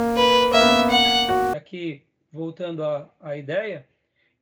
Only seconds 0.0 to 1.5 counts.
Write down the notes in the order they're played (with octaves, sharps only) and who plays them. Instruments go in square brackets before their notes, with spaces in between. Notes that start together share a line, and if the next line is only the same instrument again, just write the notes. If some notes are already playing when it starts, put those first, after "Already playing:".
Already playing: [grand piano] A#3
[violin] B4
[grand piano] A#3 [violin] E5
[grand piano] B3
A#3
[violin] F#5
[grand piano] F#4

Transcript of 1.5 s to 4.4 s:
aqui, voltando à, à ideia,